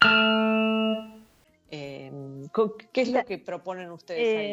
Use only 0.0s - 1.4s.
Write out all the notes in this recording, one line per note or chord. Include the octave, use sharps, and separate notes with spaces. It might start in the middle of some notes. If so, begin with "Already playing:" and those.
A3 F6